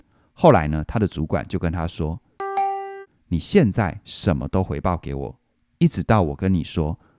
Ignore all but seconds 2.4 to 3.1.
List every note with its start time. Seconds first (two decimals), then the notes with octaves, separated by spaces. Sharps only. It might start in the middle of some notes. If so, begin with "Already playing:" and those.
Already playing: G4
2.57 G5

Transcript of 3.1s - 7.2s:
：“你现在什么都回报给我，一直到我跟你说